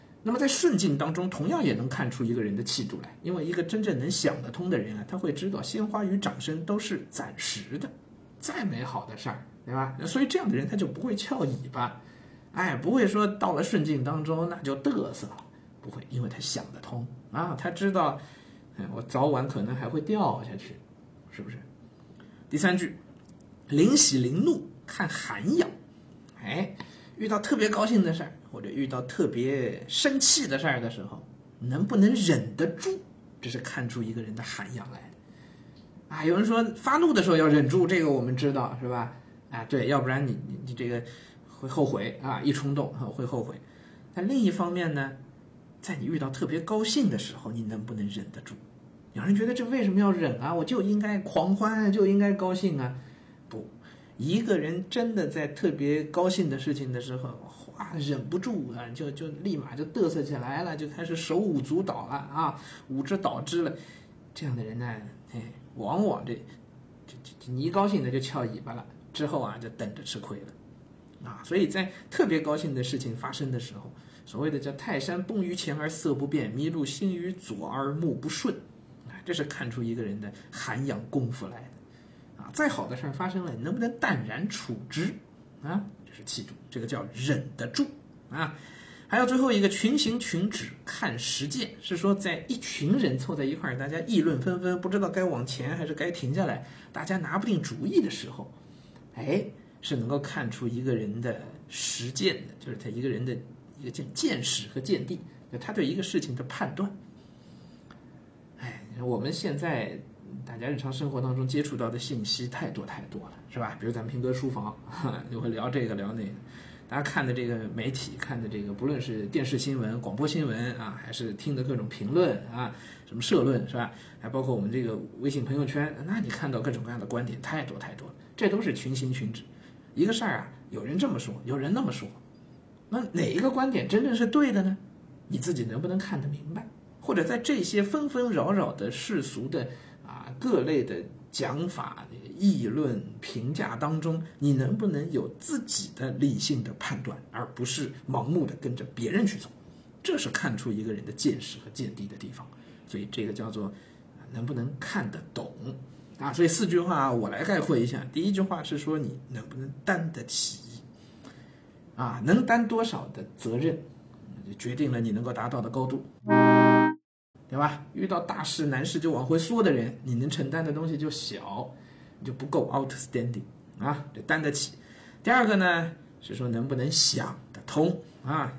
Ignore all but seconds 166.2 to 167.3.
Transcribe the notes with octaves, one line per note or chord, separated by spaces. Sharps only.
B2 G#3 C4 D#4 G4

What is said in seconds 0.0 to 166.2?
那么在顺境当中，同样也能看出一个人的气度来，因为一个真正能想得通的人啊，他会知道鲜花与掌声都是暂时的，再美好的事儿，对吧？所以这样的人他就不会翘尾巴，哎，不会说到了顺境当中那就嘚瑟了，不会，因为他想得通啊，他知道，哎，我早晚可能还会掉下去，是不是？第三句，临喜临怒看涵养，哎。遇到特别高兴的事儿，或者遇到特别生气的事儿的时候，能不能忍得住，这是看出一个人的涵养来。啊，有人说发怒的时候要忍住，这个我们知道是吧？啊，对，要不然你你你这个会后悔啊，一冲动会后悔。但另一方面呢，在你遇到特别高兴的时候，你能不能忍得住？有人觉得这为什么要忍啊？我就应该狂欢，就应该高兴啊？不。一个人真的在特别高兴的事情的时候，哗，忍不住啊，就就立马就嘚瑟起来了，就开始手舞足蹈了啊，舞之蹈之了。这样的人呢，哎，往往这，这这你一高兴呢就翘尾巴了，之后啊就等着吃亏了，啊，所以在特别高兴的事情发生的时候，所谓的叫泰山崩于前而色不变，麋鹿行于左而目不顺，啊，这是看出一个人的涵养功夫来的。再好的事儿发生了，你能不能淡然处之？啊，这是气度，这个叫忍得住啊。还有最后一个群行群止看实践，是说在一群人凑在一块儿，大家议论纷纷，不知道该往前还是该停下来，大家拿不定主意的时候，哎，是能够看出一个人的实践的，就是他一个人的一个见见识和见地，他对一个事情的判断。哎，我们现在。大家日常生活当中接触到的信息太多太多了，是吧？比如咱们平哥书房就会聊这个聊那个，大家看的这个媒体看的这个，不论是电视新闻、广播新闻啊，还是听的各种评论啊，什么社论是吧？还包括我们这个微信朋友圈，那你看到各种各样的观点太多太多了，这都是群星群止。一个事儿啊，有人这么说，有人那么说，那哪一个观点真正是对的呢？你自己能不能看得明白？或者在这些纷纷扰扰的世俗的。啊，各类的讲法、议论、评价当中，你能不能有自己的理性的判断，而不是盲目的跟着别人去走？这是看出一个人的见识和见地的地方。所以这个叫做能不能看得懂啊？所以四句话我来概括一下。第一句话是说你能不能担得起啊？能担多少的责任，就决定了你能够达到的高度，